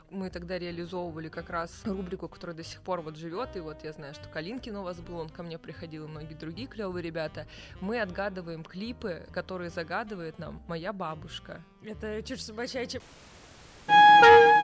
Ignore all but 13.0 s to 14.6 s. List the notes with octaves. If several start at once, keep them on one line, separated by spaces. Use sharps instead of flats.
G#5
A#4